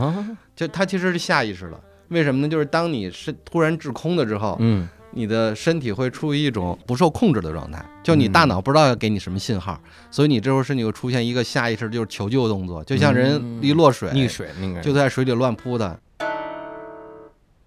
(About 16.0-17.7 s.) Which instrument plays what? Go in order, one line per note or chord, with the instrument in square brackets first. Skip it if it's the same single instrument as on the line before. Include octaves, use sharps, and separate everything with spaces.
[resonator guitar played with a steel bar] D3 F#3 A3 D#4 E4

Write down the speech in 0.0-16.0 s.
啊，就他其实是下意识的，为什么呢？就是当你是突然滞空的之后，嗯你的身体会处于一种不受控制的状态，就你大脑不知道要给你什么信号，所以你这时候身体会出现一个下意识就是求救动作，就像人一落水，溺水那个就在水里乱扑的。